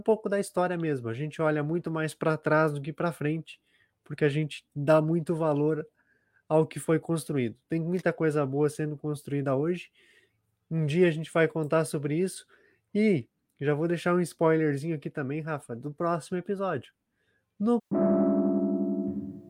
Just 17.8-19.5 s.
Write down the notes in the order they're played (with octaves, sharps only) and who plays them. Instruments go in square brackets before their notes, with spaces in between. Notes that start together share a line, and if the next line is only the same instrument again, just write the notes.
[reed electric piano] G3 G#3 C#4 D4 F4 E5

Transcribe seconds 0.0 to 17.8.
pouco da história mesmo. A gente olha muito mais para trás do que para frente, porque a gente dá muito valor ao que foi construído. Tem muita coisa boa sendo construída hoje. Um dia a gente vai contar sobre isso e já vou deixar um spoilerzinho aqui também, Rafa, do próximo episódio. No